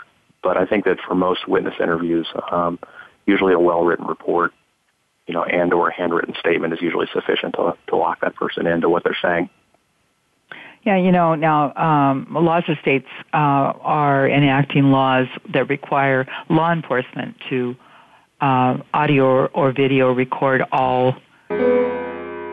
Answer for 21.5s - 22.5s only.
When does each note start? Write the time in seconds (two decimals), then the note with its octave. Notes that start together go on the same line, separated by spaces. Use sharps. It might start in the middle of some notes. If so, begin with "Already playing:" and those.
Already playing: F2 G#3
21.59 B3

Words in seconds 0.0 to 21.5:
But I think that for most witness interviews, um, usually a well written report, you know, and or a handwritten statement is usually sufficient to to lock that person into what they're saying. Yeah, you know, now um, lots of states uh, are enacting laws that require law enforcement to uh, audio or, video record all